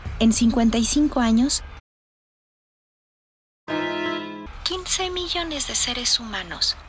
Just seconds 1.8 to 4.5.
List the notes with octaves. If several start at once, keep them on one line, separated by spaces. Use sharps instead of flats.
G#2 E3 D#4 F4 E5
E4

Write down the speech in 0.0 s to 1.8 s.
En 55 años,